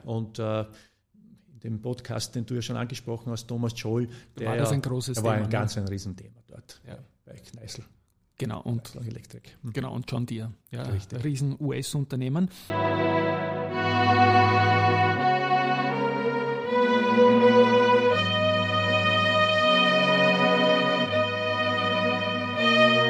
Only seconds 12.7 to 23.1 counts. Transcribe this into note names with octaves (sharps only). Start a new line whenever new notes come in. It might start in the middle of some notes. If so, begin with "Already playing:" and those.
Already playing: G#2 D#3 F#3 B3 E4
G#2 E3 B3 F#4
C#3 G#3 B3 F#4
A#4
A#2 G#3 B3 B4
B4
G#2 F#3 B3 D#5
C#3 F#3 B3
G#2 F#3 B3 D#5
B2 A#3 D#5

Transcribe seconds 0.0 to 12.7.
Und äh, in dem Podcast, den du ja schon angesprochen hast, Thomas Scholl, der war das ein großes der Thema, war ein ganz ein Riesenthema dort ja. bei Kneißl. Genau, und, Elektrik. Mhm. genau, und John Deere, ja, Richtig. riesen US-Unternehmen.